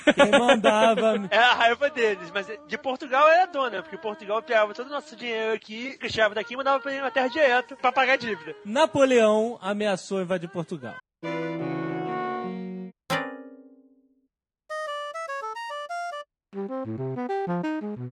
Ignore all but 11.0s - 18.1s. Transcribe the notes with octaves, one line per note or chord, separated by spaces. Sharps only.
E3 C4 F4 B4 D5
D2 C#3 F#4
A#3
F#3
C4 C#4 G#4 A#4 B4 D5
D#5
D5
E5
C#5
A4
A#5
D5
F5
D5
G3
C4
A2
C3
B3
G4
F3
D#4
G#3
B2